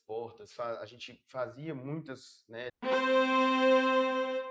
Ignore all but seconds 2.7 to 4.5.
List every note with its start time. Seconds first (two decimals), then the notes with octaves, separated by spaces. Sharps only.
2.86 C4 C5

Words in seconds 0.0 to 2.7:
portas, a gente fazia muitas, né,